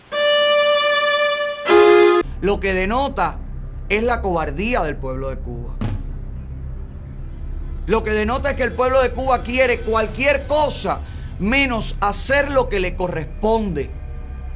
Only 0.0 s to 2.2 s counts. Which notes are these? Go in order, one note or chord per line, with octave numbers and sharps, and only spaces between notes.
D5
F4 G#4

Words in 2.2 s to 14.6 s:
lo que denota es la cobardía del pueblo de Cuba. Lo que denota es que el pueblo de Cuba quiere cualquier cosa menos hacer lo que le corresponde.